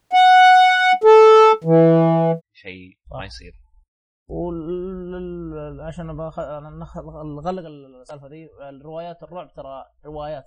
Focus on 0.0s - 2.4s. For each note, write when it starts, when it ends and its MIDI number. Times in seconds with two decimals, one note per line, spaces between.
0.13 0.92 78
1.04 1.52 69
1.64 2.31 52